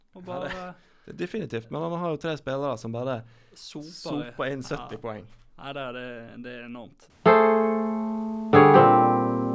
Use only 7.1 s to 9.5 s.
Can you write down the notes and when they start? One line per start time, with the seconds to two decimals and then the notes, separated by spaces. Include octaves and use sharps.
7.26 A3 G#4 A4 C5
8.53 D3 G3 G#4 C#5
8.74 A#2 C4 G4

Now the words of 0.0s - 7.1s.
Og Ja, bare det- Definitivt, men han har jo tre spillere som bare soper soper inn 70 Ja. poeng. Nei, det er, det, det er enormt.